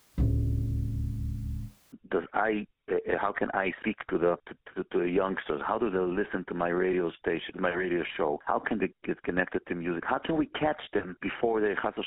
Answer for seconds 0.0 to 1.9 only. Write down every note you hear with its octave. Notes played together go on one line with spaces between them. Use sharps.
D1 C#2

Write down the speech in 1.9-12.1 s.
does I how can I speak to the to, to the youngsters? How do they listen to my radio station, my radio show? How can they get connected to music? How can we catch them before they